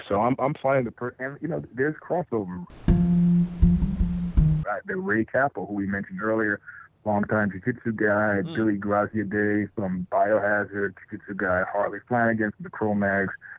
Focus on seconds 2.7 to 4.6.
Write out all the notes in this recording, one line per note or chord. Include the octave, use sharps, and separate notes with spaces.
F3
F3
G3
F3
D#3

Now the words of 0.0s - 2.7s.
So I'm I'm finding the per- and you know there's crossover.